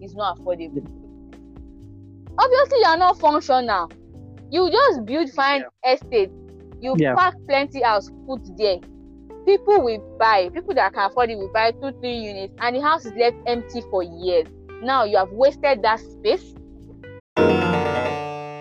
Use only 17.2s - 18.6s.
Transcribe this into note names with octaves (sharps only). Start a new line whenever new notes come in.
F#2 D#3 G#3 A#3 F4 B4
F#3
F3
D3
D3
B2
D3